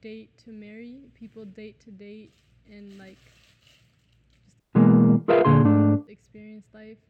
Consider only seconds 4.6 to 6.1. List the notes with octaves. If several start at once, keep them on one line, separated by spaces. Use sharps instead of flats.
B2 E3 G#3 A#3
F4 G#4 A#4 B4 E5 F5
D2 A#2 D3 G#4 C6
G#2 A3 D4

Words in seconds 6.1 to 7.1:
experience life